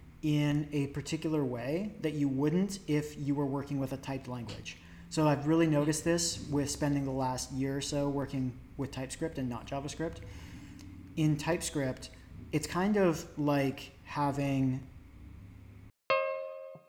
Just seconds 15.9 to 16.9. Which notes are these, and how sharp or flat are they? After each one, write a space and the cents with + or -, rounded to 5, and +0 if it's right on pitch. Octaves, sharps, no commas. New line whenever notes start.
C5 +40 D#5 +0